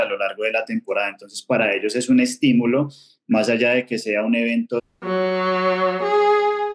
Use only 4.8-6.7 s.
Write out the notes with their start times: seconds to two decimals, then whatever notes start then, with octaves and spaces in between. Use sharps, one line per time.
5.04 F#3
6.03 G#4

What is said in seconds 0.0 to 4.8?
a lo largo de la temporada. Entonces, para ellos es un estímulo, más allá de que sea un evento